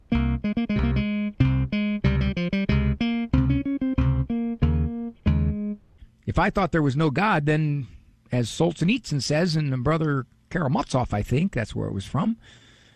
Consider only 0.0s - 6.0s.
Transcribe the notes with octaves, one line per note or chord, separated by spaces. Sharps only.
C2 C3 A#3
G#3
A#3
G#3
C2 C3
A#3
G#3
C2 C3 C4
G#3
C#2 C3 G3
G3
F3
G3
C#2 C3 G#3
A#3
C#2 C3 C4
C#4
C#4
C4
C#2 C3 C4
A#3
D#2 C#3 A#3
D#2 C#3 G#3